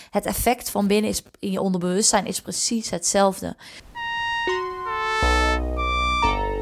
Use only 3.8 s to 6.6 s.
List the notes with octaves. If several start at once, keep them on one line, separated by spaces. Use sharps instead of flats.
A#5
F#4 C6
A4
B1 D#5
D6
G1 A4 A#5